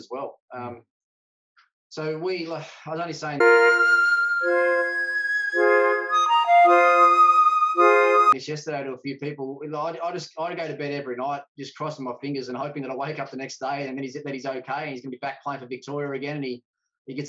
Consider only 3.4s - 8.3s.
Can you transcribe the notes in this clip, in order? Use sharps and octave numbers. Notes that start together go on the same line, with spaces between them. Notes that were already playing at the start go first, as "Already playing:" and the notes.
Already playing: F4 A#4 F6
F4 C5 G#6
F4 G#4 C5
D#6
A#5
F5
F4 C5 D#6
F4 G#4 C5 D#6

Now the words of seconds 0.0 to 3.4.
as well. Um, so we, I was only saying